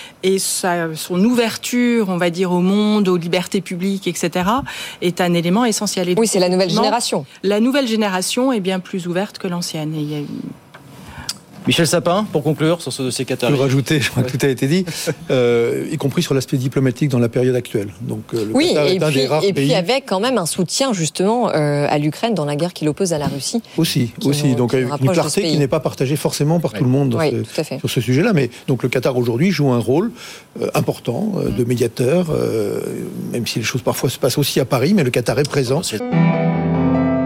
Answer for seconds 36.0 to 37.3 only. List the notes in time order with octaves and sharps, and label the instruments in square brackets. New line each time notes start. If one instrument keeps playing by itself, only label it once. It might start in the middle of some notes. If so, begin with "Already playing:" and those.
Already playing: [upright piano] B3
[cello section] E3 [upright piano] G3
[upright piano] B3
F2
C3
E5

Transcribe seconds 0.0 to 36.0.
et sa, son ouverture, on va dire, au monde, aux libertés publiques, etc., est un élément essentiel. oui, c'est la nouvelle génération. La nouvelle génération est bien plus ouverte que l'ancienne. Et il y a Michel Sapin, pour conclure sur ce dossier Qatar. Je rajouter, je crois que tout a été dit, euh, y compris sur l'aspect diplomatique dans la période actuelle. Donc, euh, le oui, Qatar et, est puis, un des rares et puis avec quand même un soutien justement euh, à l'Ukraine dans la guerre qui l'oppose à la Russie. Aussi, aussi. donc une clarté qui n'est pas partagée forcément par tout le monde sur ce sujet-là. Mais donc le Qatar aujourd'hui joue un rôle important de médiateur, même si les choses parfois se passent aussi à Paris, mais le Qatar est présent.